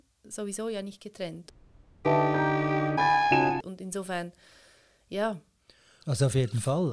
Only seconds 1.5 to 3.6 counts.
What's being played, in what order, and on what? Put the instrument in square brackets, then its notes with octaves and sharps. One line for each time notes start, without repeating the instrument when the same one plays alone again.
[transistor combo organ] D3 D#4 [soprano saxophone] G4 [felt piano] B4 E5 A5
[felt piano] A#5 G6
[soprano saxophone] G#5 [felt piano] B5 A6
[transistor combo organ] C#3 D#4 F#4 [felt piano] F4 A5 E7